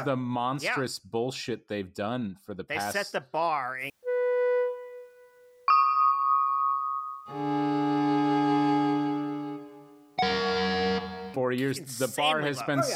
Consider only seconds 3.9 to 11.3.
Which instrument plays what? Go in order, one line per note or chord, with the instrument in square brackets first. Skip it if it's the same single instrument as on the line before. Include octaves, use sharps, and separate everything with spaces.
[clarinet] B4
[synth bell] C#6 D#6
[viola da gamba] D3 G#4
[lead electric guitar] A#4 F#5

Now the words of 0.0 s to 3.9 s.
of the monstrous bullshit they've done for the past They past set the bar in